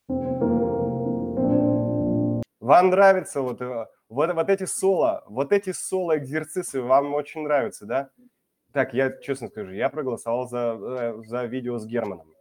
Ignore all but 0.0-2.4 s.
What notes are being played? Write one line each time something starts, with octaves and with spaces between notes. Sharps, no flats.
F1 C4
C4
F2 E3 A#3
A#3
F1
F2 E3
A#1 C4
D4
C4
A#2 F3
A#1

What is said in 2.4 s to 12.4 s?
Вам нравится вот, э, вот, вот эти соло, вот эти соло-экзерцисы вам очень нравятся, да? Так, я честно скажу, я проголосовал за, э, за видео с Германом.